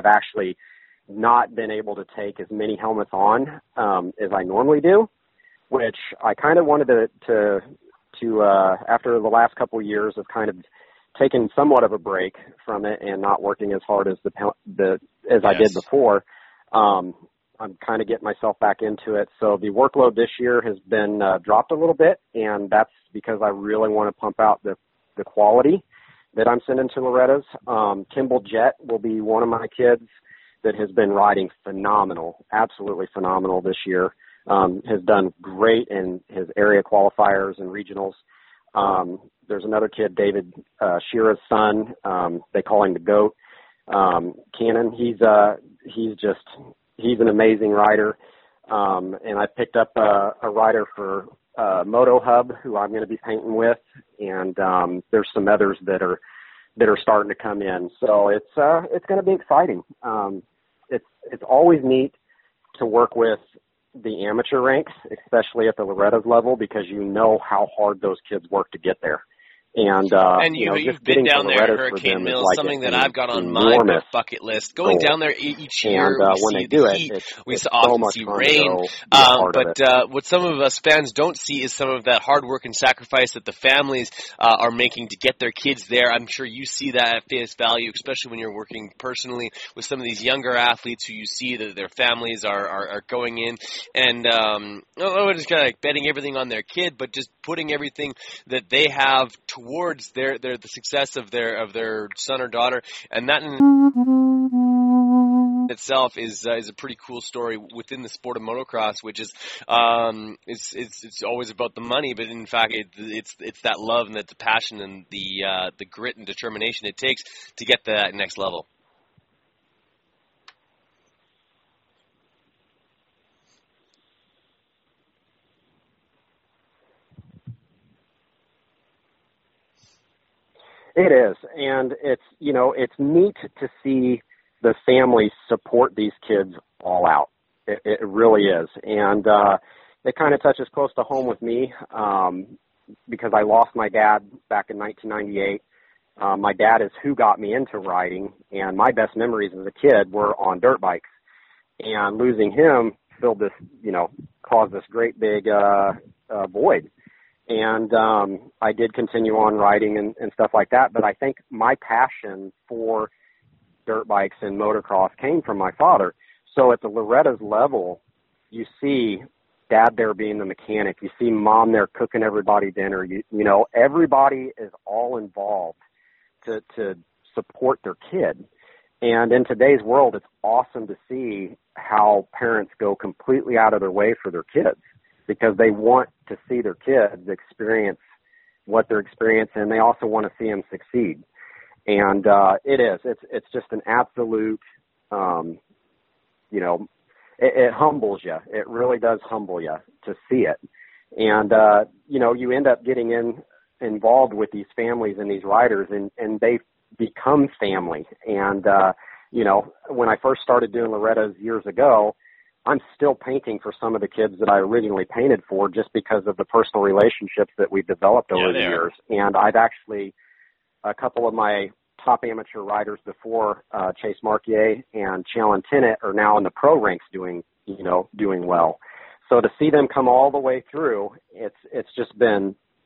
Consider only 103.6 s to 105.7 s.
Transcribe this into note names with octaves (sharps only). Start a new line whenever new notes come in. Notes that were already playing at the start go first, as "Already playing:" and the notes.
Already playing: C#4
B3
C4
B3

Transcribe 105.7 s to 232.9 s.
itself is uh, is a pretty cool story within the sport of motocross, which is um, it's it's it's always about the money, but in fact it, it's it's that love and that the passion and the uh, the grit and determination it takes to get to that next level. It is, and it's you know it's neat to see the families support these kids all out. It, it really is, and uh, it kind of touches close to home with me um, because I lost my dad back in 1998. Uh, my dad is who got me into riding, and my best memories as a kid were on dirt bikes. And losing him filled this, you know, caused this great big uh, uh, void and um, I did continue on riding and, and stuff like that. But I think my passion for dirt bikes and motocross came from my father. So at the Loretta's level, you see dad there being the mechanic. You see mom there cooking everybody dinner. You you know everybody is all involved to to support their kid. And in today's world, it's awesome to see how parents go completely out of their way for their kids because they want to see their kids experience what they're experiencing and they also want to see them succeed. And uh it is. It's it's just an absolute um you know, it, it humbles you. It really does humble you to see it. And uh you know, you end up getting in involved with these families and these riders and and they become family. And uh you know, when I first started doing Loretta's years ago, I'm still painting for some of the kids that I originally painted for just because of the personal relationships that we've developed over Yeah, the they are. years. And I've actually, a couple of my top amateur riders before, uh, Chase Marquier and Challen Tennant are now in the pro ranks doing, you know, doing well. So to see them come all the way through, it's, it's just been,